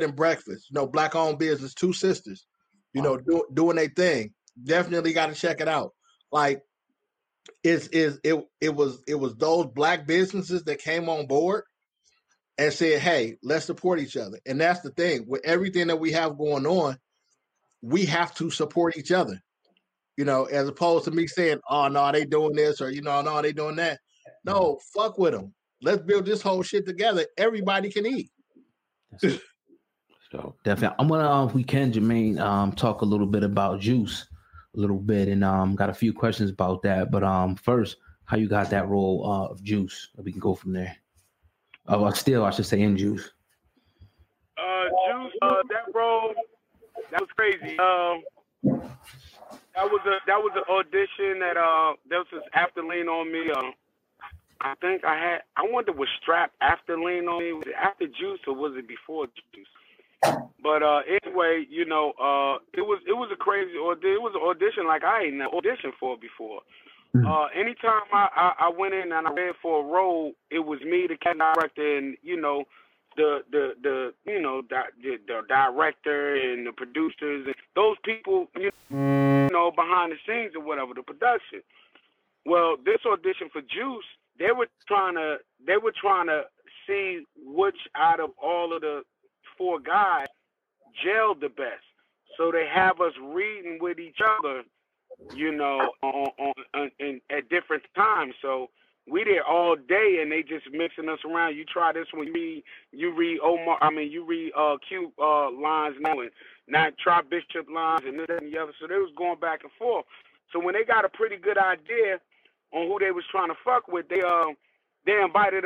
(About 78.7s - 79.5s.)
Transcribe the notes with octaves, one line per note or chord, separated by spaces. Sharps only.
C#3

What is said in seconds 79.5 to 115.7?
know behind the scenes or whatever the production. Well, this audition for Juice, they were trying to they were trying to see which out of all of the four guys gelled the best. So they have us reading with each other you know, on, on, on in, at different times. So we there all day, and they just mixing us around. You try this one, you read, you read Omar. I mean, you read uh Q uh lines now, and not try Bishop lines, and this and the other. So they was going back and forth. So when they got a pretty good idea on who they was trying to fuck with, they uh they invited